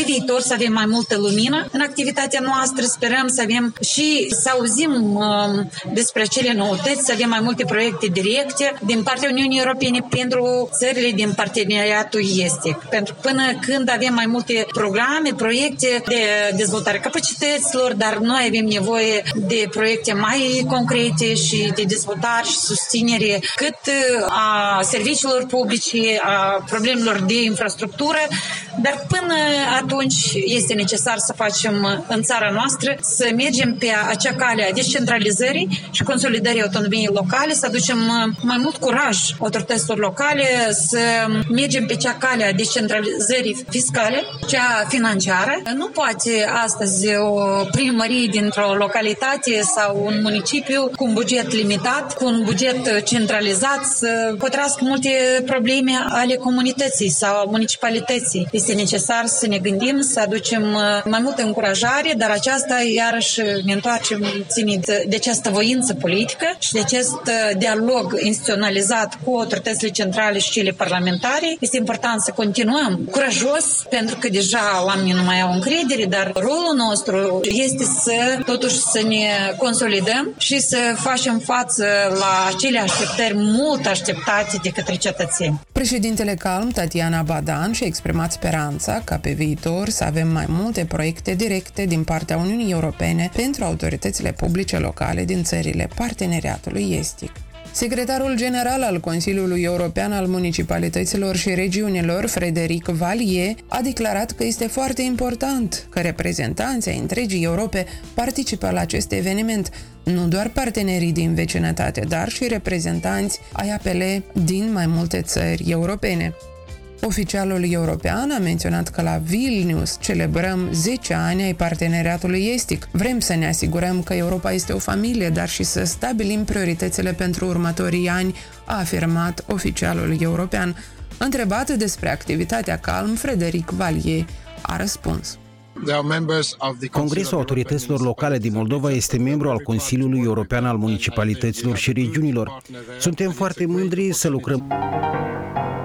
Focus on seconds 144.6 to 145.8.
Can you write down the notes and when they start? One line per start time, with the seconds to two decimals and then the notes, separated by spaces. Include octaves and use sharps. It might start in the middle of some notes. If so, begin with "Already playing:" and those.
Already playing: C#3
144.71 G2 F5 G#5
144.82 G5 A#5
144.92 D#3 F5 G#5
145.03 G5 A#5
145.13 G1
145.35 G1
145.56 F1 F5 G#5